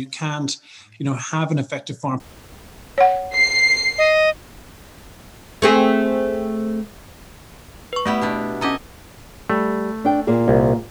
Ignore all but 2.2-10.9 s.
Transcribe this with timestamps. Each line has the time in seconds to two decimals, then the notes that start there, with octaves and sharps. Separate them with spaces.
2.98 C#5 F#5
3.35 C7
3.98 D#5
5.62 A3 C4 G#4
7.93 B4 C#6
8.06 G3 A3 B3 E4
8.21 B2 D4 E4
8.61 C#4 A4 D#5 G#5 A#5
9.50 G3 A3
10.05 D4 G5
10.27 A#2 A#3 G#4
10.48 C2